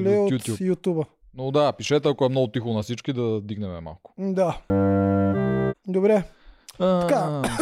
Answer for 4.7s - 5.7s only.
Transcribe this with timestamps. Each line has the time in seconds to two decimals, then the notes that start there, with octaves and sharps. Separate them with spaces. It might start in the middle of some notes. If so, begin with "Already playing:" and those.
Already playing: G2 G3
5.32 C2 C3 G3 G4